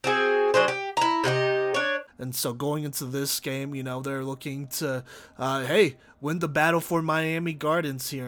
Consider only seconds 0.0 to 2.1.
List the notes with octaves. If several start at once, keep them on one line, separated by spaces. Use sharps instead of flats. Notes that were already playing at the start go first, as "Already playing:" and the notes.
C4 F#4 G#4
F#3 D4 G#4 C5
G4
E4 A#5
C3 D#4 F#4 G4
D4 C#5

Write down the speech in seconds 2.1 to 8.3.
And so going into this game, you know, they're looking to, uh, hey, win the battle for Miami Gardens here.